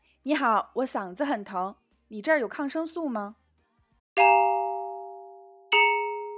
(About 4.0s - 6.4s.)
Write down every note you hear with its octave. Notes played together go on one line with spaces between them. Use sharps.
G4 F5 G#5 A#5 E7
G#4 A#5 C#7 E7 F#7